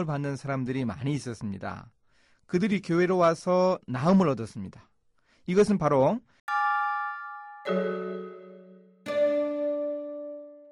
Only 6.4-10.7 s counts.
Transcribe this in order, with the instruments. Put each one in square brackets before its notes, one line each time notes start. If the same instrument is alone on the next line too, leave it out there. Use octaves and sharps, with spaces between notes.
[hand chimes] G#5 D6 F6 A6
[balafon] F#3 F#4 G#4 A4 C#5 D5
[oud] D4 D5